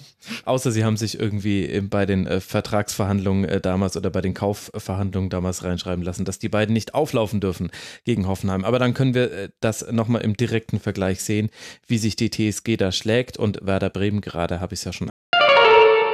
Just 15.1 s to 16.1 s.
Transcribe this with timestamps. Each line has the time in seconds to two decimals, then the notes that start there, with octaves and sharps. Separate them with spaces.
15.33 F5
15.41 D5
15.49 C#5
15.57 A#4
15.65 A4